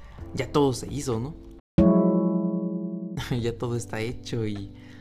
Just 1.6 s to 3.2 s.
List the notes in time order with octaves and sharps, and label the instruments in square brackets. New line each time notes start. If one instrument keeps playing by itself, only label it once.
[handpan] F3 F#3 G#3 E4 C#5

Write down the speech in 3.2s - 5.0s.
ya todo está hecho y